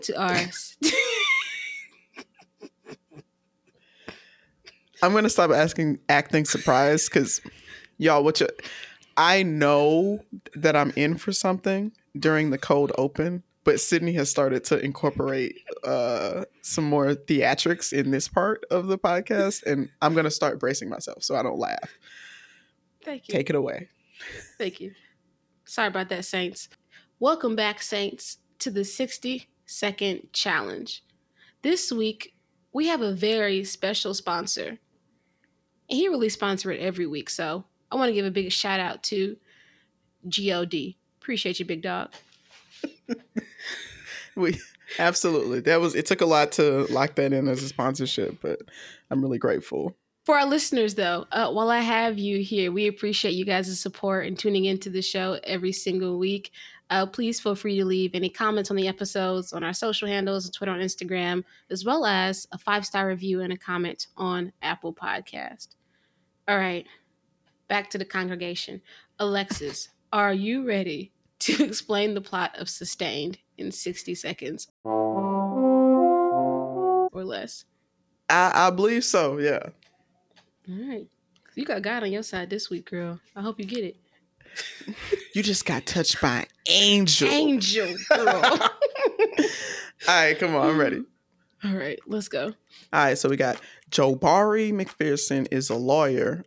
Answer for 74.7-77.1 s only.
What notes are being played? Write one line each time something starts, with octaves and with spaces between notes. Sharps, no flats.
A2
G3
C4
F4
C3
F#4